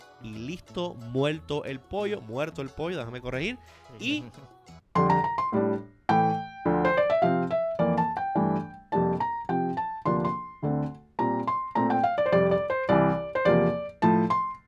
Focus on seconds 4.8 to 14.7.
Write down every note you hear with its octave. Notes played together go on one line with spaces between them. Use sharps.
F2 D3 G3 C6
A#5
A#5
C6
A2 G3 D4
A2 E3 A3 G5
D2 D3 F3
C5
D5
E5
C3 F3 C4 F5
E5
F2 E3 A#3 D5
A5
G5
G2 E3 A3 D4
F2 C3 G3 A#3 D4 A5
A#5
C3 F3 C4 G5
A5
D2 C3 F3 A#3 D4 C6
C6
D2 D3 A3 C4
A#2 G3 C4 A#5
C6
A#2 A3 C4 A#5
G5
F5
D5
C5
F2 C3 G3 D5
D5
C5
C2 C3 E3 D5
C5
E2 C3 F3 A#3 D5
A2 F3 A3 A5
C6